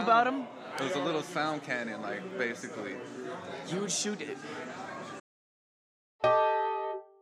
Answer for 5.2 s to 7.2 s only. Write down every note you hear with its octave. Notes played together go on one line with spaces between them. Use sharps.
G4 A4 D#5